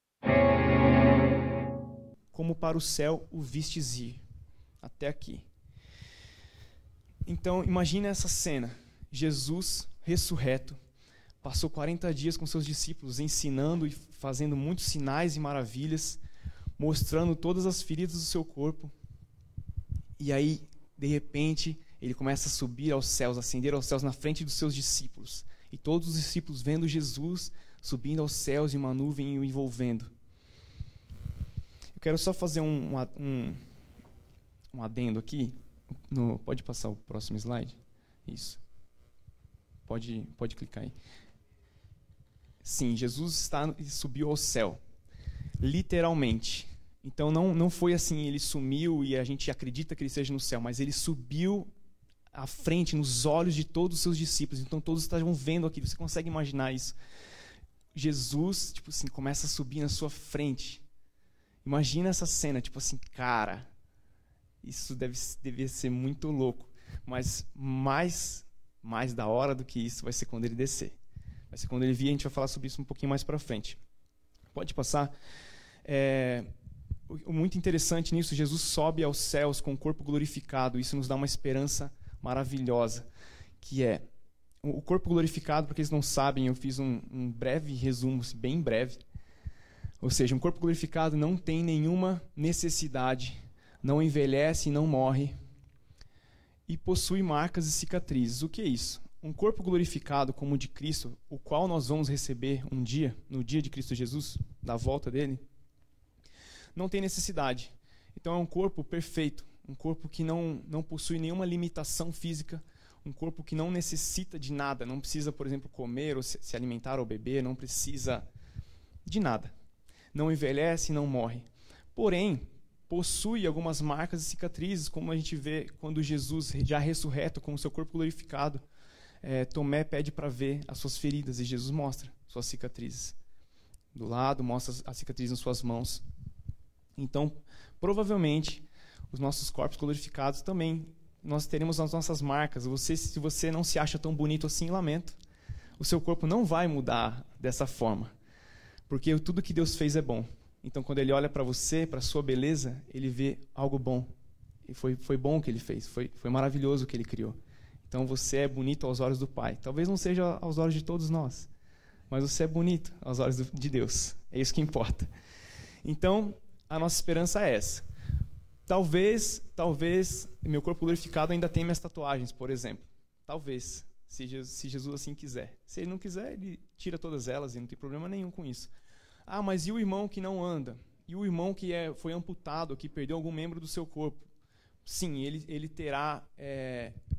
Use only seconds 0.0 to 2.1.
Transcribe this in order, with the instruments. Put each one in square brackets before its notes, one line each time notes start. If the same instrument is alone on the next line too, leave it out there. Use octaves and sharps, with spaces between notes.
[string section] E2 A2 C3 C#4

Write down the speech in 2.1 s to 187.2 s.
como para o céu o vistes ir. Até aqui. Então, imagine essa cena: Jesus ressurreto, passou 40 dias com seus discípulos, ensinando e fazendo muitos sinais e maravilhas, mostrando todas as feridas do seu corpo. E aí, de repente, ele começa a subir aos céus, ascender aos céus na frente dos seus discípulos. E todos os discípulos vendo Jesus subindo aos céus em uma nuvem e o envolvendo. Eu quero só fazer um, um, um adendo aqui. No, pode passar o próximo slide? Isso. Pode, pode clicar aí. Sim, Jesus está subiu ao céu, literalmente. Então não, não foi assim, ele sumiu e a gente acredita que ele esteja no céu, mas ele subiu à frente, nos olhos de todos os seus discípulos. Então todos estavam vendo aquilo. Você consegue imaginar isso? Jesus, tipo assim, começa a subir na sua frente. Imagina essa cena, tipo assim, cara, isso deve, deve ser muito louco. Mas mais, mais da hora do que isso vai ser quando ele descer. Vai ser quando ele vir, a gente vai falar sobre isso um pouquinho mais para frente. Pode passar. É, muito interessante nisso, Jesus sobe aos céus com o corpo glorificado. Isso nos dá uma esperança maravilhosa, que é o corpo glorificado. Para quem não sabem, eu fiz um, um breve resumo, assim, bem breve. Ou seja, um corpo glorificado não tem nenhuma necessidade, não envelhece e não morre, e possui marcas e cicatrizes. O que é isso? um corpo glorificado como o de Cristo, o qual nós vamos receber um dia, no dia de Cristo Jesus, da volta dele, não tem necessidade. Então é um corpo perfeito, um corpo que não, não possui nenhuma limitação física, um corpo que não necessita de nada, não precisa, por exemplo, comer ou se alimentar ou beber, não precisa de nada. Não envelhece, não morre. Porém, possui algumas marcas e cicatrizes, como a gente vê quando Jesus, já ressurreto, com o seu corpo glorificado, é, Tomé pede para ver as suas feridas e Jesus mostra suas cicatrizes. Do lado, mostra as cicatrizes nas suas mãos. Então, provavelmente, os nossos corpos glorificados também, nós teremos as nossas marcas. Você, se você não se acha tão bonito assim, lamento. O seu corpo não vai mudar dessa forma. Porque tudo que Deus fez é bom. Então, quando ele olha para você, para sua beleza, ele vê algo bom. E foi, foi bom o que ele fez, foi, foi maravilhoso o que ele criou. Então, você é bonito aos olhos do Pai. Talvez não seja aos olhos de todos nós, mas você é bonito aos olhos de Deus. É isso que importa. Então, a nossa esperança é essa. Talvez, talvez, meu corpo glorificado ainda tenha minhas tatuagens, por exemplo. Talvez, se Jesus, se Jesus assim quiser. Se ele não quiser, ele tira todas elas e não tem problema nenhum com isso. Ah, mas e o irmão que não anda? E o irmão que é, foi amputado, que perdeu algum membro do seu corpo? Sim, ele, ele terá é,